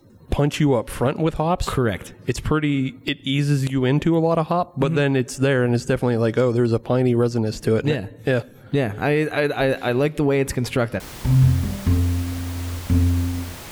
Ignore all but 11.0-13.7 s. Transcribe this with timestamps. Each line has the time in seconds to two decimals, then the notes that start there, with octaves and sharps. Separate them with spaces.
11.25 C3
11.42 F2
11.63 G3
11.87 F2
12.90 F2